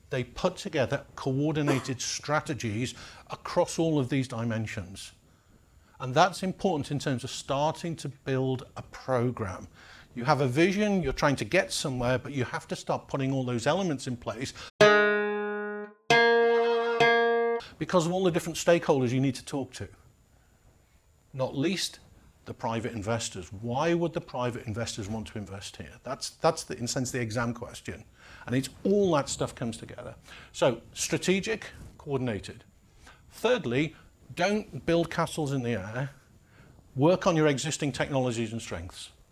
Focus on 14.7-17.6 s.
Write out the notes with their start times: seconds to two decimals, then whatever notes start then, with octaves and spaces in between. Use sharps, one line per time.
14.81 G#3
16.10 A#3
17.00 A#3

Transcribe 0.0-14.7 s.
They put together coordinated strategies across all of these dimensions. And that's important in terms of starting to build a program. You have a vision, you're trying to get somewhere, but you have to start putting all those elements in place